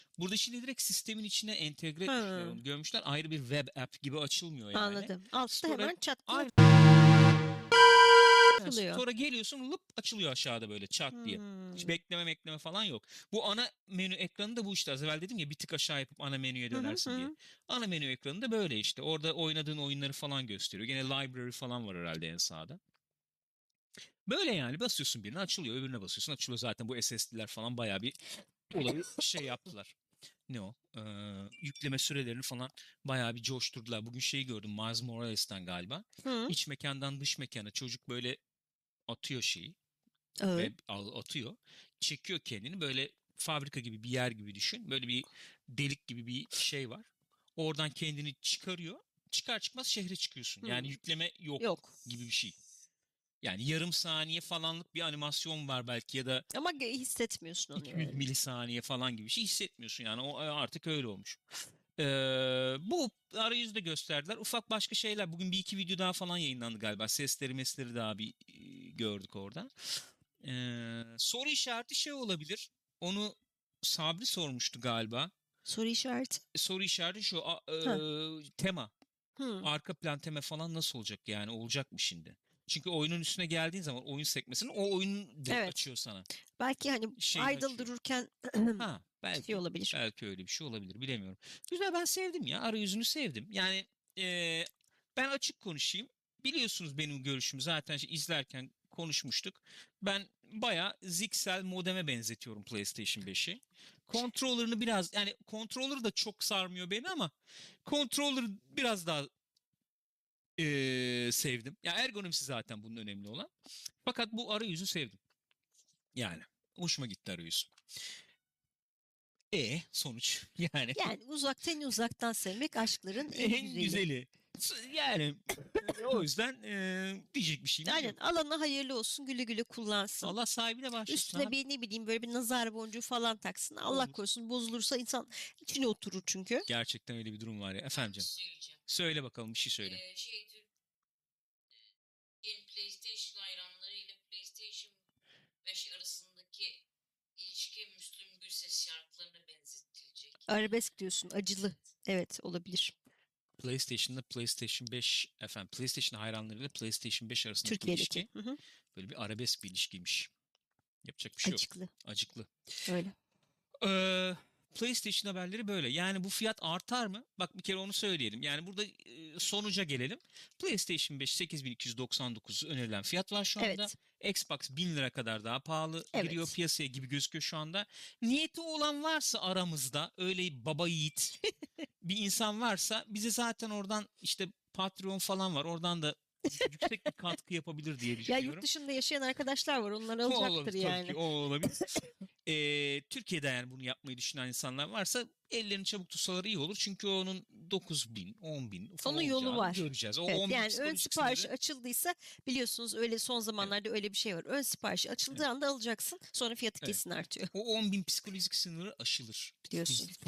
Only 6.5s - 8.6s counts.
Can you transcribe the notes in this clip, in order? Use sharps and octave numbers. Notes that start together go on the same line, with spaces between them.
A2 D#3
A#4 B5 G6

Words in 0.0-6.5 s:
Burada şimdi direkt sistemin içine entegre etmişler. Görmüşler ayrı bir web app gibi açılmıyor yani. Anladım. Altta Store'a- hemen çat Aynen.